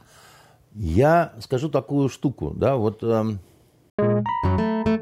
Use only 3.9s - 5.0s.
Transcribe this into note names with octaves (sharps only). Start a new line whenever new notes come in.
A#2 G#3
A#5 B5
F#2 F#3
A3
A3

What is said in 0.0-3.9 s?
Я скажу такую штуку, да, вот э,